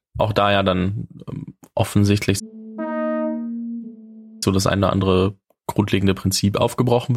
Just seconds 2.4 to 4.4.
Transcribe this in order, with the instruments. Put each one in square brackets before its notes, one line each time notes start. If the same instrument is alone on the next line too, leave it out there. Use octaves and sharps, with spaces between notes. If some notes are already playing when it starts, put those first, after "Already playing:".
Already playing: [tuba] A3
[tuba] A#3 [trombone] D#4
[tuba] A3